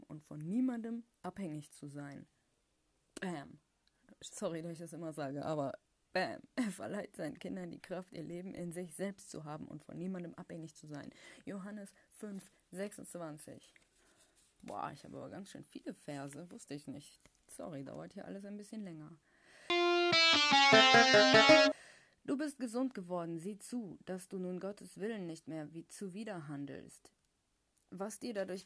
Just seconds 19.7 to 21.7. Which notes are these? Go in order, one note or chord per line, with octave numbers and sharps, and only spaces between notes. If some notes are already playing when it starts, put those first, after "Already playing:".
Already playing: F4
E4
D4
C#4
A3 C4
A#3
G#3
A3 C#4
D#4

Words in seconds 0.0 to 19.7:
und von niemandem abhängig zu sein. Bam. Sorry, dass ich das immer sage, aber bam. Er verleiht seinen Kindern die Kraft, ihr Leben in sich selbst zu haben und von niemandem abhängig zu sein. Johannes 5, 26. Boah, ich habe aber ganz schön viele Verse, wusste ich nicht. Sorry, dauert hier alles ein bisschen länger.